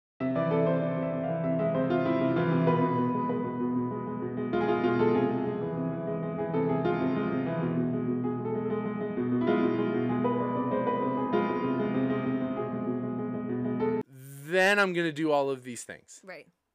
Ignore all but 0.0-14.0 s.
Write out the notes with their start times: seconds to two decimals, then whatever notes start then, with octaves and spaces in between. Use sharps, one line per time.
0.20 C3 E5
0.35 E3 D5
0.51 C3 A4
0.66 C3 C5
0.82 C3 D5
0.97 C3
1.02 E5
1.13 C3
1.23 F5
1.28 E3
1.44 C3 E5
1.59 G#3 E5
1.74 C3 C5
1.90 C3 F4
2.05 C3 E4
2.21 C3
2.36 E3 F4
2.51 C3
2.67 B2 B4
2.82 B2
2.98 B2
3.14 G#3
3.29 G#3 B4
3.44 B2
3.60 B2
3.76 B2
3.91 G#3
4.07 G#3
4.22 B2
4.37 G#3
4.53 G#3 F4
4.61 G#4
4.68 G#3 F4
4.84 B2 F4
4.99 G#3 A4
5.14 C3 G#4
5.30 C3
5.46 G#3
5.61 E3
5.77 C3
5.92 E3
6.07 G#3
6.23 G#3
6.38 E3 G#4
6.54 C3 A4
6.69 C3 G#4
6.84 G#3 F4
7.00 C3
7.16 G#3
7.31 C3
7.46 E3
7.62 B2
7.77 B2
7.93 G#3
8.08 B2
8.24 B2 G#4
8.39 G#3
8.45 A4
8.55 G#3
8.65 A4
8.70 G#3
8.85 G#3
9.01 G#3
9.17 B2
9.32 B2
9.41 E4
9.47 G#3 F4
9.63 B2
9.78 G#3
9.94 B2
10.09 G#3 G#4
10.24 G#3 B4
10.40 G#3 D5
10.55 C3 D5
10.71 G#3 C5
10.87 G#3 B4
11.02 C3
11.17 C3 G#4
11.33 G#3 F4
11.49 G#3
11.64 C3
11.79 G#3
11.94 C3
12.10 G#3
12.25 C3
12.41 C3
12.56 B2 G#4
12.72 G#3
12.87 B2
13.03 G#3
13.19 G#3
13.34 G#3
13.49 B2
13.65 G#3
13.80 G#3 A4